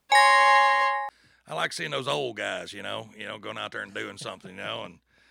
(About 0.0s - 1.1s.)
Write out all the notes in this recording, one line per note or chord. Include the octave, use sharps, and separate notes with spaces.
C#5 G#5 C6 A#6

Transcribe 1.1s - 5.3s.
I like seeing those old guys, you know, you know, going out there and doing something, you know, and.